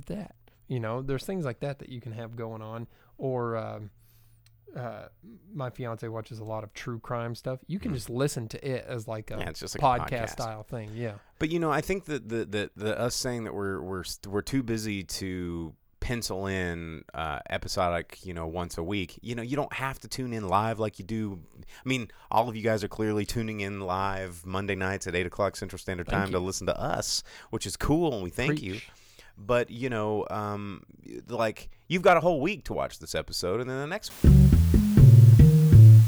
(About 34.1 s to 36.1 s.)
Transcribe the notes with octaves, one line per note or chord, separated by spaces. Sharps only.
C#2 F#3
E2
G#3
A2 C3
D#3 E3
A2